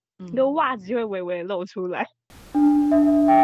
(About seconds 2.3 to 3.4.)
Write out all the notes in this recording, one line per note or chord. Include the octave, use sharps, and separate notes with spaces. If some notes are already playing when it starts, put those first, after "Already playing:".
D4
E5
G5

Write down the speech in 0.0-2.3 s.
那个袜子就会微微露出来。